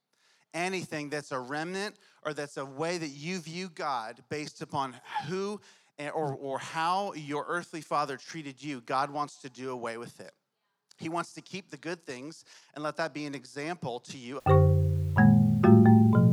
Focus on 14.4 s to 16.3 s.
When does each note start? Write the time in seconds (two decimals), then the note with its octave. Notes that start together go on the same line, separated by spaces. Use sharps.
14.46 F#2 D3 G4 C5 C#6
15.16 A#2 D#3 G#3 A#3
15.63 A2 G3 A3 F4 F#4
15.86 A2 A3
16.13 B2 F3